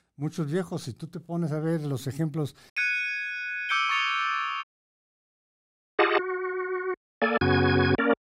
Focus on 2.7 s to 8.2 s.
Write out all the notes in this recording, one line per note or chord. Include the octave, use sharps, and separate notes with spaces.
F#6 G#6 C#7 D#7
D6 E6 G6 C#7 D7 G7
C#6 D#6 A6 C#7 F7 G7
F4 G4 G#4 D#5 F#5 A5
F#4
A#3 A4 D5 G#5
F#2 C#3 B3 F#4 G#5 G#6
A#3 C#4 A#4 D5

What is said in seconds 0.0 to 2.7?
muchos viejos, si tú te pones a ver los ejemplos